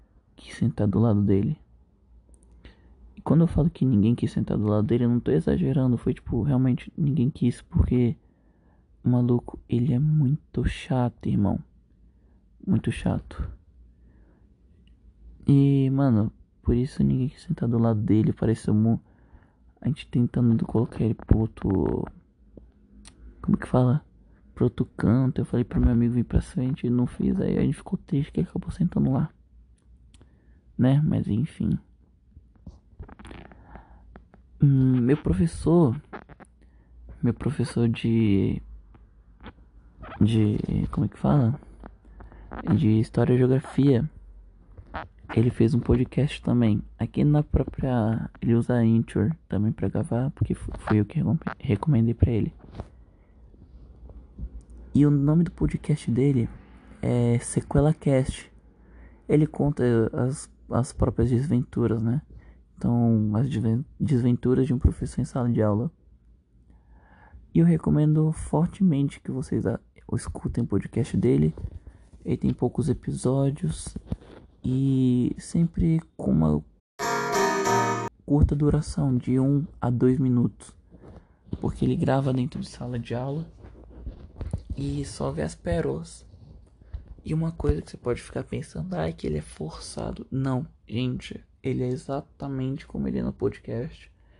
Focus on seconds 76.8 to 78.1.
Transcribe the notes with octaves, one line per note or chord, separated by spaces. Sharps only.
C#3 F3 A#3 C#4
E3 G3 B3 D#4 G4
A#2 G3 B3 D#4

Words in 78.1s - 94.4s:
curta duração de 1 um a 2 minutos. Porque ele grava dentro de sala de aula e só vê as pérolas. E uma coisa que você pode ficar pensando, ah, é que ele é forçado. Não, gente, ele é exatamente como ele é no podcast.